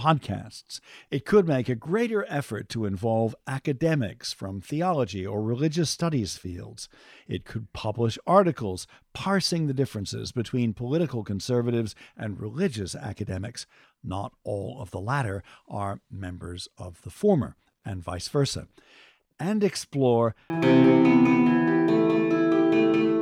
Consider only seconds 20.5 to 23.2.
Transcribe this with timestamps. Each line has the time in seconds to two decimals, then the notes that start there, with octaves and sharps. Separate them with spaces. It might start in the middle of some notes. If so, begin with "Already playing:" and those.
Already playing: E3
20.62 C3
20.84 C3
21.05 B3
21.25 B3
21.46 E3
21.67 G4
21.88 A3
22.10 A3
22.31 E4
22.52 G4
22.72 A3
22.94 A3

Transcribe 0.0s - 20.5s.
podcasts. It could make a greater effort to involve academics from theology or religious studies fields. It could publish articles parsing the differences between political conservatives and religious academics. Not all of the latter are members of the former, and vice versa. And explore